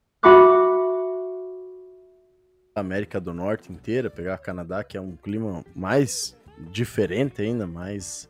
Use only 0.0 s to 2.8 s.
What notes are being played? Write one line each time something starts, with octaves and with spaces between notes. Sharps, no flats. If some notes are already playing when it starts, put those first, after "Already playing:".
F#4 E5 F#5 B5 D6 F#6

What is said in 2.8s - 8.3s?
a América do Norte inteira, pegar Canadá, que é um clima mais diferente ainda, mais.